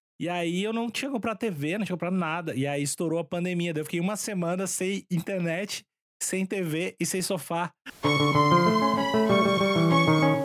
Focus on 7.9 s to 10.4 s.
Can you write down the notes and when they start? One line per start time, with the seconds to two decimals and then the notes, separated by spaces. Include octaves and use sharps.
8.04 D3 C#6
8.20 D3
8.35 D3 C6
8.51 F3
8.66 A3
8.82 C#4
8.97 C#4 B5
9.14 A3
9.29 G3 C#6
9.45 G3
9.60 G3
9.76 E3
9.91 C#4 C#6
10.08 D#3
10.22 C#4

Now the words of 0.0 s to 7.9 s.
E aí eu não tinha comprado TV, não tinha comprado nada. E aí estourou a pandemia. Daí eu fiquei uma semana sem internet, sem TV e sem sofá.